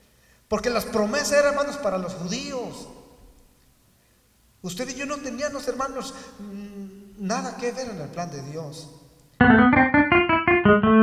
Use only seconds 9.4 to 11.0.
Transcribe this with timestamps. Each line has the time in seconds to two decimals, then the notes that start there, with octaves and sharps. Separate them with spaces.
9.41 B3
9.50 A3
9.58 B3
9.73 D4
9.76 C4
9.94 D4
10.12 F4
10.29 E4
10.48 F4
10.65 G#3
10.83 A3